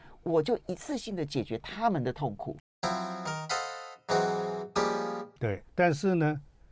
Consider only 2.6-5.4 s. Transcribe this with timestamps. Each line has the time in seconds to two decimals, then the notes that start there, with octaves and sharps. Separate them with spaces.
2.83 F3 F#3 C4 E4
3.26 D#3 A#4
3.50 A4 C5 D#5 F5 F#5 B5
4.09 G#2 E3 F#3 G#3 C4 F#4
4.76 F3 G3 G#3 A#3 C#4 G4